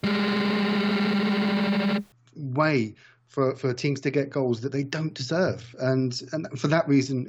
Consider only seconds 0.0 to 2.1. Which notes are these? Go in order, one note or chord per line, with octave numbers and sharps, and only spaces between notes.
G3 G#3